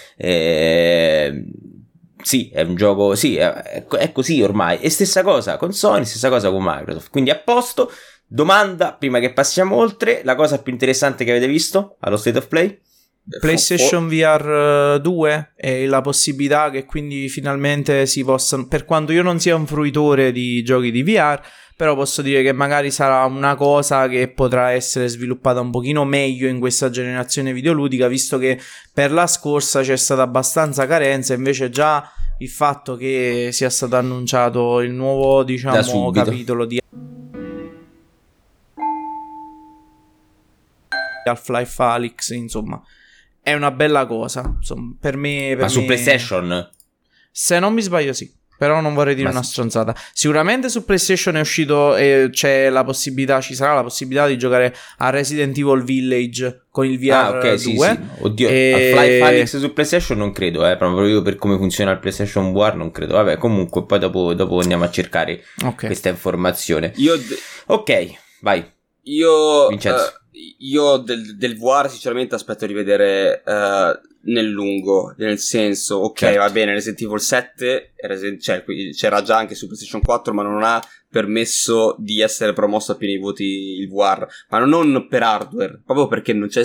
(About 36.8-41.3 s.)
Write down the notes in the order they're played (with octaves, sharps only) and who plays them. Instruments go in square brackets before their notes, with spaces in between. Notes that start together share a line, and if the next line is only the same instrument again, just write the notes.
[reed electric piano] D3 A#3 B3
[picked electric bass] A1 D4 [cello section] F#2 E3 [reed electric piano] G#3 [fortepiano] B3
[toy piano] D#4 F#5 A5
[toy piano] E5 F#5 G5 [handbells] G6